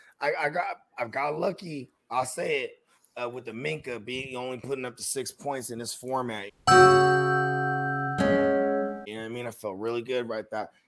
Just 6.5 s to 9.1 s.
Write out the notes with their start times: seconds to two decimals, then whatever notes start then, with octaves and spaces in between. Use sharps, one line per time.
6.67 C#3 F#4 F#5 E6 G6
8.18 G#3 C#4